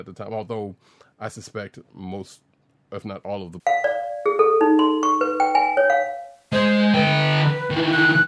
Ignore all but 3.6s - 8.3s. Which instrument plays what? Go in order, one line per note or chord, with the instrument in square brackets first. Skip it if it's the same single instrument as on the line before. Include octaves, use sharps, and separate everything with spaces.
[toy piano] F5
D5
G#4
A4
D#4
C6
C#6
B4
G5
G#5
C#5
F5
[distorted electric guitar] G#3 [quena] C5
[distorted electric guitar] D3 G5 [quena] B4
[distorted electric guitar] D#3 E3
[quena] F#6